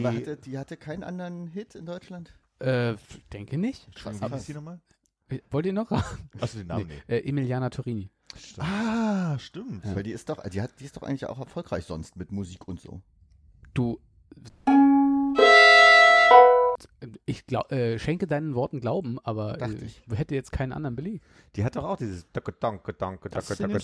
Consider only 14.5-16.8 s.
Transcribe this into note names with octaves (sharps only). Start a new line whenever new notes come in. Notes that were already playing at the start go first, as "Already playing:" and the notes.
C#4 G#5
G#4 C5 E5 F5
B4 F#5 B5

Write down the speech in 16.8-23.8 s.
Ich glaub, äh, schenke deinen Worten Glauben, aber äh, ich. hätte jetzt keinen anderen Beleg. Die hat doch auch dieses Danke, Danke, Danke, Das Danke, ist in dem Danke, Das